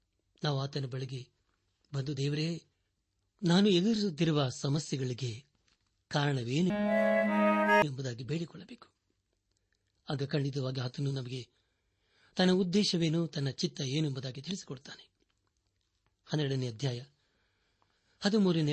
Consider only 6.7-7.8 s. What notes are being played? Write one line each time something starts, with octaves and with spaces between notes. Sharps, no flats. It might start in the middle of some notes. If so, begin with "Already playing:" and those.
Already playing: G#3
C#5 E5
G#3 D#4
G#4 D#5 A#5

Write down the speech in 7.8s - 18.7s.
ಎಂಬುದಾಗಿ ಬೇಡಿಕೊಳ್ಳಬೇಕು. ಆಗ ಖಂಡಿತವಾಗಿ ಆತನು ನಮಗೆ ತನ್ನ ಉದ್ದೇಶವೇನು, ತನ್ನ ಚಿತ್ತ ಏನು ಎಂಬುದಾಗಿ ತಿಳಿಸಿಕೊಡುತ್ತಾನೆ ಹನ್ನೆರಡನೇ ಅಧ್ಯಾಯ ಹದಿಮೂರನೇ